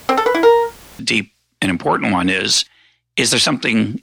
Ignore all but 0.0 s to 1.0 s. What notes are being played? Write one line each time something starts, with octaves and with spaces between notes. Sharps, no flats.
C4
A4
B4
E4
A#4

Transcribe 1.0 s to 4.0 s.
deep and important one, is is there something